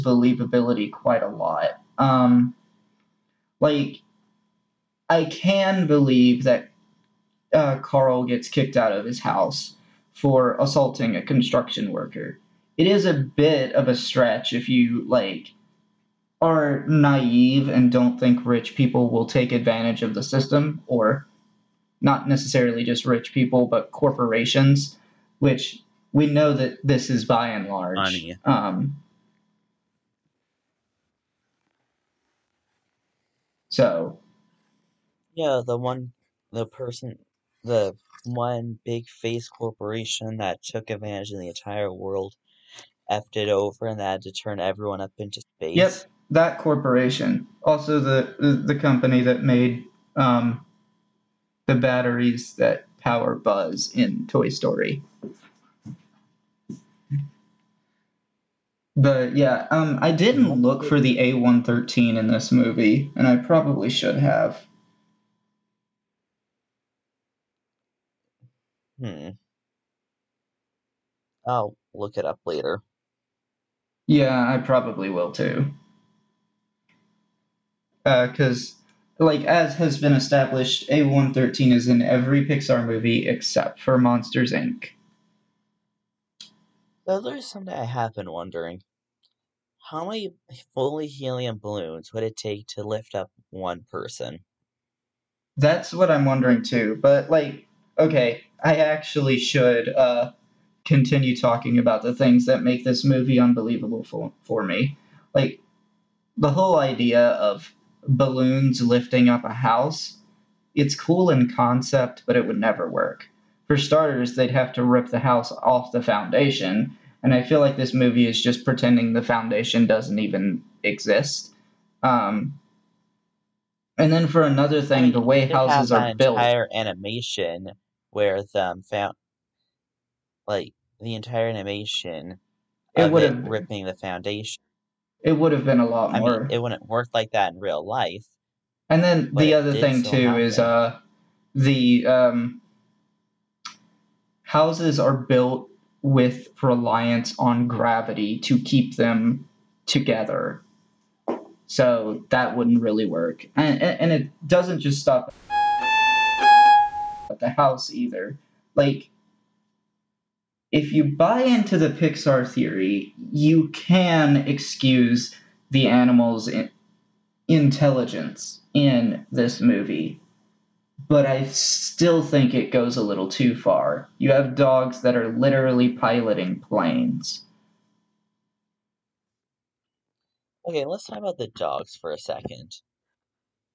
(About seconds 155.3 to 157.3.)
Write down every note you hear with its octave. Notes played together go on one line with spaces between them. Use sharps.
G#5
A5
G#5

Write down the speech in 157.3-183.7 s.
at the house either. Like if you buy into the Pixar theory, you can excuse the animals' in- intelligence in this movie but I still think it goes a little too far. You have dogs that are literally piloting planes. Okay, let's talk about the dogs for a second.